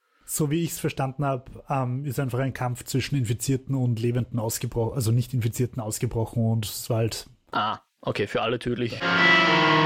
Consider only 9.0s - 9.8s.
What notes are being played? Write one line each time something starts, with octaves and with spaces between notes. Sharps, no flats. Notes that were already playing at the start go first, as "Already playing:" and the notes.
Already playing: F3 C#4
E4
D#3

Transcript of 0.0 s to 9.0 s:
So wie ich es verstanden habe, ähm, ist einfach ein Kampf zwischen Infizierten und Lebenden ausgebrochen, also nicht Infizierten ausgebrochen und es war halt, Ah, okay, für alle tödlich.